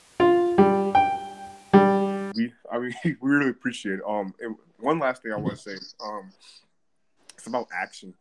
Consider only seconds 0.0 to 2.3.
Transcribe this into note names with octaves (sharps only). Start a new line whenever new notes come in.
F4
G3
G5
G3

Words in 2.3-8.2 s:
We, I mean, we really appreciate it. Um, and one last thing I want to say. Um, it's about action.